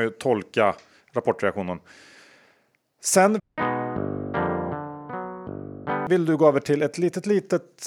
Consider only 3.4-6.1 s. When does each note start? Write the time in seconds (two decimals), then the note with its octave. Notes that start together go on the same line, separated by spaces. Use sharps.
3.58 B2 G#3 B3 D#4
3.96 G1
4.34 F2 D3 G3 A#3
4.72 D3
5.09 F#3 B3
5.47 G1
5.87 D3 G3 B3